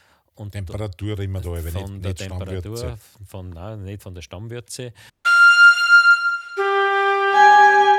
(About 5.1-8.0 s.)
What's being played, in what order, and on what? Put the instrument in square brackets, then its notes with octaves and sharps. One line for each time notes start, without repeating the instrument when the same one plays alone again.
[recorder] F6
G4
[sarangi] G#5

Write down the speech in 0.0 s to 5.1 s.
Und Temperatur immer da, wenn von nicht, der nicht Temperatur, von, nein, nicht von der Stammwürze.